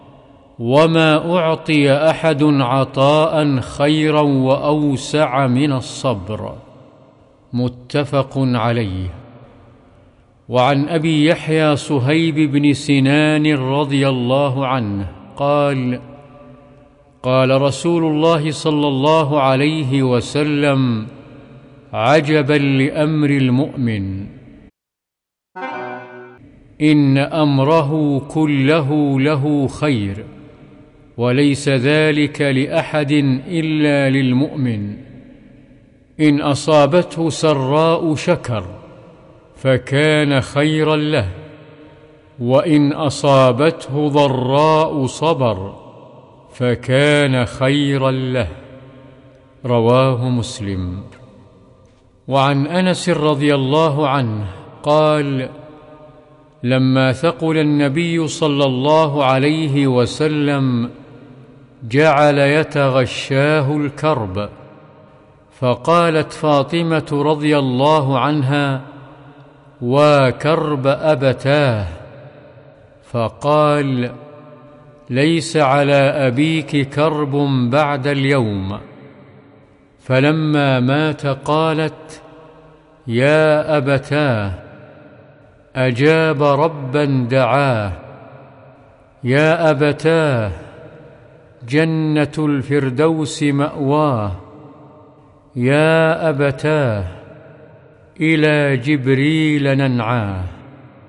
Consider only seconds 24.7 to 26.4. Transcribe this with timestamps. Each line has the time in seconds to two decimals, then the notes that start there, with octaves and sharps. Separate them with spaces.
25.56 F#3
25.61 C4
25.66 D4
25.72 B2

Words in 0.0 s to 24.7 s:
وما أعطي أحد عطاء خيرا وأوسع من الصبر متفق عليه وعن أبي يحيى صهيب بن سنان رضي الله عنه قال قال رسول الله صلى الله عليه وسلم عجبا لأمر المؤمن